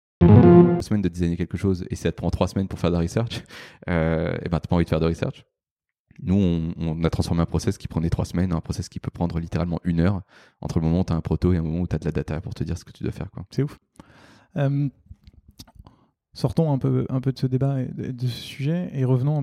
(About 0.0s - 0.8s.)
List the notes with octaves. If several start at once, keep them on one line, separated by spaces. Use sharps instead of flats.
F2
G#2
B2
F3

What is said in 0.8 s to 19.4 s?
semaines de designer quelque chose et si ça te prend trois semaines pour faire de la research, euh, et eh ben t'as pas envie de faire de research. Nous, on, on, a transformé un process qui prenait trois semaines en un process qui peut prendre littéralement une heure entre le moment où tu as un proto et un moment où tu as de la data pour te dire ce que tu dois faire. C'est ouf. Euh, sortons un peu, un peu de ce débat et de ce sujet et revenons un